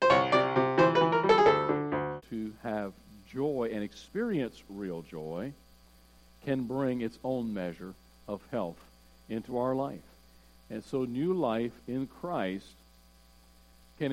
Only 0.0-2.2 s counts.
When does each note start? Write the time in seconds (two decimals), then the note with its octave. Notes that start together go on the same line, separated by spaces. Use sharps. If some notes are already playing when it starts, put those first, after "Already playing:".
0.02 C5
0.10 C2 C#5
0.32 C3 D5
0.56 C3
0.78 E3 C5
0.95 B4
1.01 E3
1.12 A#4
1.23 G3
1.29 A4
1.38 G#4
1.46 D2 A4
1.69 D3
1.92 D2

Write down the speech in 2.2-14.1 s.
to have joy and experience real joy can bring its own measure of health into our life. And so, new life in Christ can